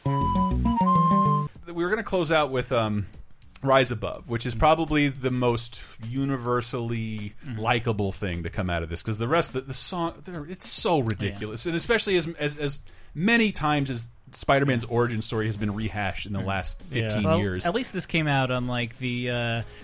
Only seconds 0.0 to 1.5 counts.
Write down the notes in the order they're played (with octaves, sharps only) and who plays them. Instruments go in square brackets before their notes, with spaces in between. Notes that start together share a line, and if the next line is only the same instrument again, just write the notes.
[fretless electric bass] C#3 [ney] B5
[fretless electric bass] F1
F#3
B1
[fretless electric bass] A#3 [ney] B5
[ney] A#5
[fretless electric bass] F#3 [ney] C6
[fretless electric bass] E3
G3
D3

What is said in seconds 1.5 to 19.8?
we were going to close out with. Um, Rise Above, which is probably the most universally likable thing to come out of this, because the rest of the, the song, it's so ridiculous, and especially as, as as many times as Spider-Man's origin story has been rehashed in the last fifteen Well, years. At least this came out on like the uh,